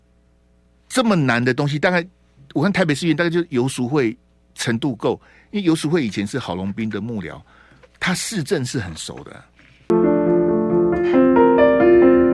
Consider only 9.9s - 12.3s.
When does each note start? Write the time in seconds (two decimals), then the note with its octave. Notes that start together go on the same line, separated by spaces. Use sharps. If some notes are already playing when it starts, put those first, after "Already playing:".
Already playing: F3 A3
10.03 D4
10.26 F3
10.48 A3
10.70 F3
10.92 F4
11.13 C4
11.36 A#4
11.58 D5
11.80 F4
12.02 C4